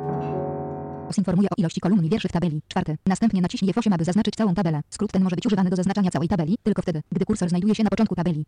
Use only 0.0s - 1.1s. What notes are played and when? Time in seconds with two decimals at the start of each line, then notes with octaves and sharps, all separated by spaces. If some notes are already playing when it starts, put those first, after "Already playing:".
Already playing: E2 D3
0.09 F#1
0.32 F#3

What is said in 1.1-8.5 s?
informuje o ilości kolumn wierszy w tabeli. Czwarty, następnie naciśnij F8, aby zaznaczyć całą tabelę. Skrót ten może być używany do zaznaczania całej tabeli, tylko wtedy, gdy kursor znajduje się na początku tabeli.